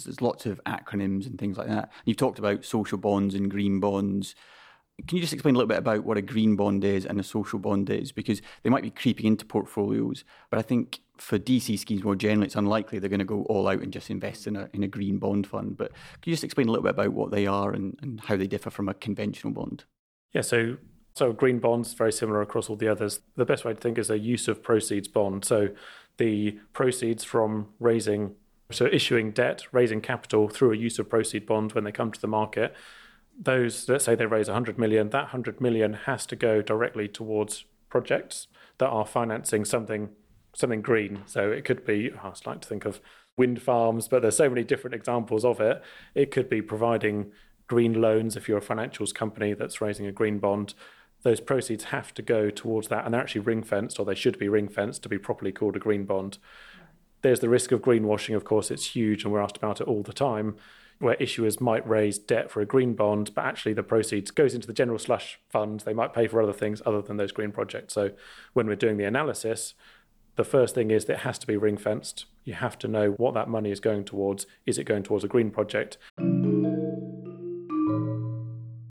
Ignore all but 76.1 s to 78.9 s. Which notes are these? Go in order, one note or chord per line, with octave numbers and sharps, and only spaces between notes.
C3 E3 F#3 C#4 E4
D#4 E4 G#4
A4 A#4 E5
F4
D#4 D6
A#2 E3 C#5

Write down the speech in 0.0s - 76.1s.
there's lots of acronyms and things like that. You've talked about social bonds and green bonds. Can you just explain a little bit about what a green bond is and a social bond is? Because they might be creeping into portfolios, but I think for DC schemes more generally, it's unlikely they're going to go all out and just invest in a, in a green bond fund. But can you just explain a little bit about what they are and, and how they differ from a conventional bond? Yeah, so so green bonds very similar across all the others. The best way to think is a use of proceeds bond. So the proceeds from raising so issuing debt, raising capital through a use of proceed bond when they come to the market. Those let's say they raise 100 million, that 100 million has to go directly towards projects that are financing something something green. So it could be oh, I like to think of wind farms, but there's so many different examples of it. It could be providing green loans if you're a financials company that's raising a green bond those proceeds have to go towards that and they're actually ring fenced or they should be ring fenced to be properly called a green bond there's the risk of greenwashing of course it's huge and we're asked about it all the time where issuers might raise debt for a green bond, but actually the proceeds goes into the general slush fund. They might pay for other things other than those green projects. So when we're doing the analysis, the first thing is that it has to be ring fenced. You have to know what that money is going towards. Is it going towards a green project?